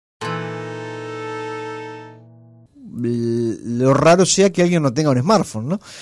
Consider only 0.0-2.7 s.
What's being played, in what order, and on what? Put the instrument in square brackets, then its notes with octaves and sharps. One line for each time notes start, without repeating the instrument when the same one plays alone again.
[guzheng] A#2 E3 [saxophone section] D#4 A4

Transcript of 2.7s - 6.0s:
lo raro sea que alguien no tenga un smartphone, ¿no?